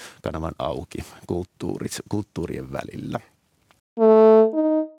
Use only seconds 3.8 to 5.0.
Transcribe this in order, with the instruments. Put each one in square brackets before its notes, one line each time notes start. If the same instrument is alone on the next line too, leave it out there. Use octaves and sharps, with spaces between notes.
[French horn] A3
D#4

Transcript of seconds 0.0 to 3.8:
kanavan auki kulttuurien välillä.